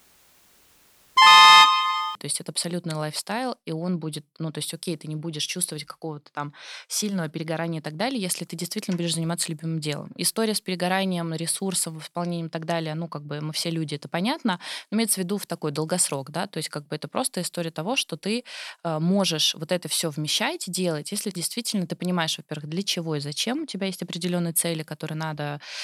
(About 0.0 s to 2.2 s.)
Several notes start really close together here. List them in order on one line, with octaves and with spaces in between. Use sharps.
C6 A5 D#6